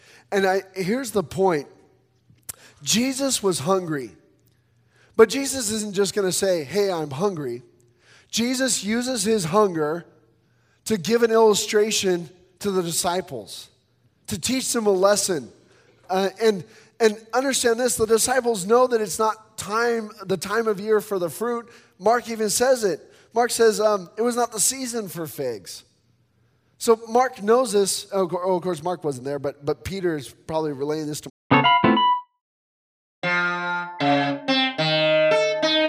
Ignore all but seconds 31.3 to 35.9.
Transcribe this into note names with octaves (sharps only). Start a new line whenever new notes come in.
C#3 B3 C4 A4 C#5
F5 B5
A3 B3 C4 E4 F4
B5
F3
C#3
C4
D#3
A4
D#4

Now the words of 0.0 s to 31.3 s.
And I, here's the point: Jesus was hungry. But Jesus isn't just going to say, Hey, I'm hungry. Jesus uses his hunger to give an illustration to the disciples, to teach them a lesson. Uh, and, and understand this the disciples know that it's not time, the time of year for the fruit. Mark even says it. Mark says um, it was not the season for figs. So Mark knows this. Oh, oh, of course, Mark wasn't there, but, but Peter is probably relaying this to